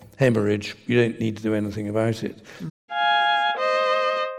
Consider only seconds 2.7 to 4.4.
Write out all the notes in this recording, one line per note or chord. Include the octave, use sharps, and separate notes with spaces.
F5 G#5
C5 D#5